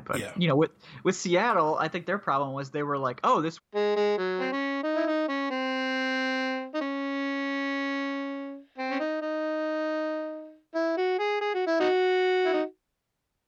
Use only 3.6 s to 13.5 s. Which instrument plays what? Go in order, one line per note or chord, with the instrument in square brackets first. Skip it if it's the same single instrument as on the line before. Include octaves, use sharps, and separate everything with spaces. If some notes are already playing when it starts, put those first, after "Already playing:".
[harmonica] G#3
G#3
F#3
C4
C#4
D#4
E4
D#4
C#4
C4
D#4
C#4
C4
C#4
D#4
D#4
E4
F#4
G#4
G#4
F#4
E4
D#4 F#4
E4
D#4